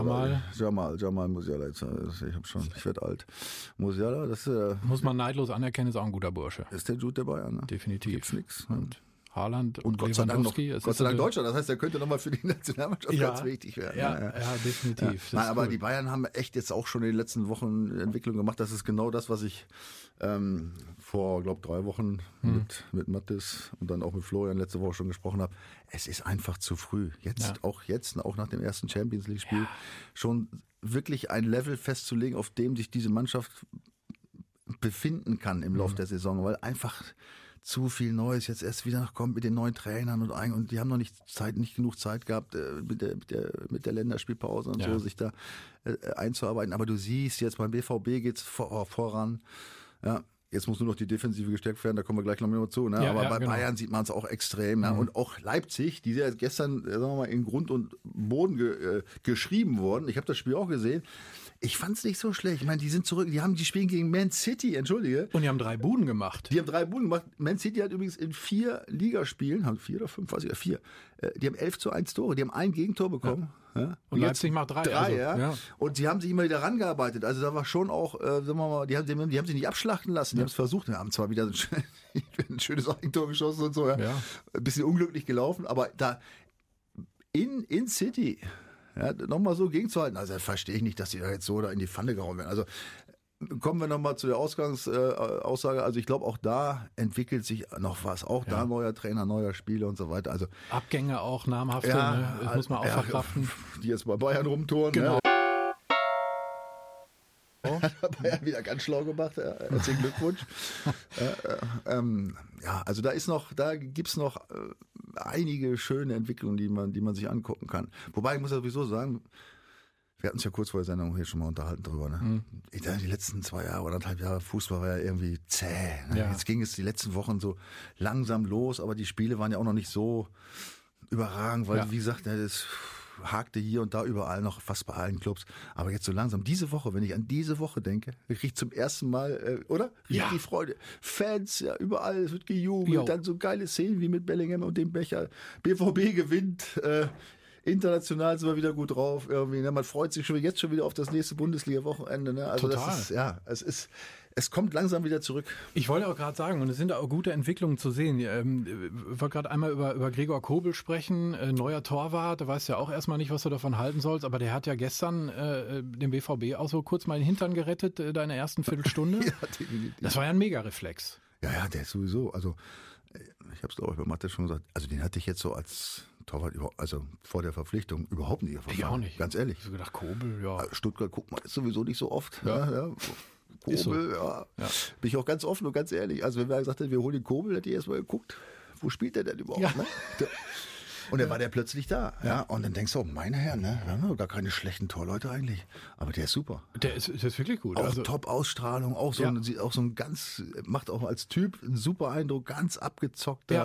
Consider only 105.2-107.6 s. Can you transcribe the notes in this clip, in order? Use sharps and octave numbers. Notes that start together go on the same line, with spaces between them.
F4 G4 C#5 F#5
C#5 E5 F5 A#5